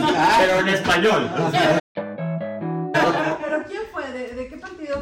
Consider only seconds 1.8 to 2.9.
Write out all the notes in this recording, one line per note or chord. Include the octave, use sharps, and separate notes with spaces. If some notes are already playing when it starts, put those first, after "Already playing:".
G#2 B4 D5
E3 C#5 E5
G#2 C#5 E5
E3 D4 F#4